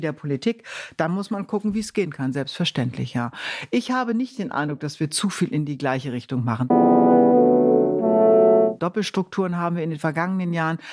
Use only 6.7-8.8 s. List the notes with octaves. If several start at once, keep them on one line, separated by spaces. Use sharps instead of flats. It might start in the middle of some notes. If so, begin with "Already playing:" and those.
Already playing: F2 C#3 E3 G3 B3
F2 D3 F#3 A3
C#2 B2 F#3 A3